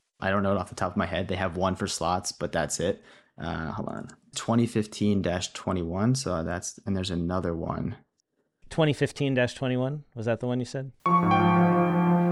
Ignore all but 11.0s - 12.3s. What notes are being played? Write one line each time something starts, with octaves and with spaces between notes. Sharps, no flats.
F3 C#6
G#2
G5
F3
F3
F3
F3
F3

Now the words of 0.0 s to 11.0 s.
I don't know it off the top of my head. They have one for slots, but that's it. Uh, hold on. 2015 21. So that's, and there's another one. 2015 21. Was that the one you said?